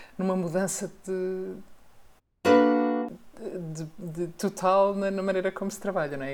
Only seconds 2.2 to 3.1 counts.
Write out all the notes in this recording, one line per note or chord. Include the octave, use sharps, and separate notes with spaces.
A#3 D4 F#4 A4 B4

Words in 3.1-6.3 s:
de, de, total na, na, maneira como se trabalha, não é?